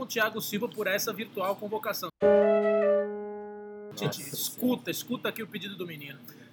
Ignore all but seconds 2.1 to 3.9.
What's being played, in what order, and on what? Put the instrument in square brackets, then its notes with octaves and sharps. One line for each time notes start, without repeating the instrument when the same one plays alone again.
[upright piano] G#3 [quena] D5
[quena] E5
E5
D5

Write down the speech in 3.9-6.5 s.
Nossa Tite, escuta, escuta aqui o pedido do menino.